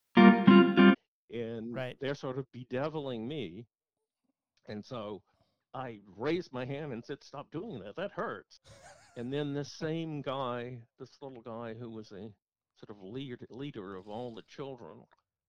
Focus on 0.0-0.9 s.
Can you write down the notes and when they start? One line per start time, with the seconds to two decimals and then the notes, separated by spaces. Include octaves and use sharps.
0.17 G3 A#3 F4 A#4
0.47 G3 C4 F4
0.77 G3 C4 F4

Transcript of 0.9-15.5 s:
And Right. they're sort of bedeviling me. And so I raised my hand and said, Stop doing that. That hurts. and then this same guy, this little guy who was a sort of lead, leader of all the children,